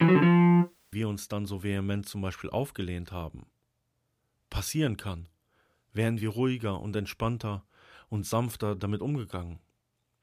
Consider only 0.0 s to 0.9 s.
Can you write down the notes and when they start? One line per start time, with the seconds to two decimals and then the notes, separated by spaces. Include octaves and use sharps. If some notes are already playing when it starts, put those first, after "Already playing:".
0.01 E3
0.08 F#3
0.15 D3
0.22 F3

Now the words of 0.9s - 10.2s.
wir uns dann so vehement zum Beispiel aufgelehnt haben, passieren kann, wären wir ruhiger und entspannter und sanfter damit umgegangen.